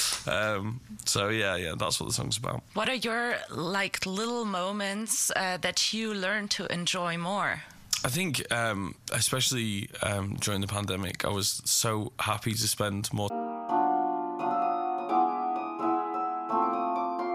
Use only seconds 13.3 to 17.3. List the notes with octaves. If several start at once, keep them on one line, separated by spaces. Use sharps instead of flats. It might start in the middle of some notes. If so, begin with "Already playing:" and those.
Already playing: G3 A#3 D#4
F#3 B3 D4 F4
F#3 B3 D4 F4 D#6
E6
D#6
D#6
G#3 B3 E4 D6
D#6
G#3 B3 E4 E6
E6
A3 C4 F4 E6
D6
D#6
D6
F4 C6